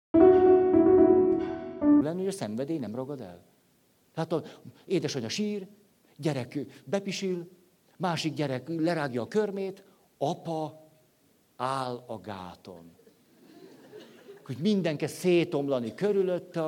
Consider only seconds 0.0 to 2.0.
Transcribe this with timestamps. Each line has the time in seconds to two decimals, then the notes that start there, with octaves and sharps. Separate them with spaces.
0.14 E4
0.20 F#4
0.46 F#4
0.73 E4
0.86 F#4
0.98 E4
1.81 D4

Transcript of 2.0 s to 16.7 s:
lenni, hogy a szenvedély nem ragad el. Tehát a édesanyja sír, gyerek bepisil, másik gyerek lerágja a körmét, apa áll a gáton. Hogy minden kezd szétomlani körülötte,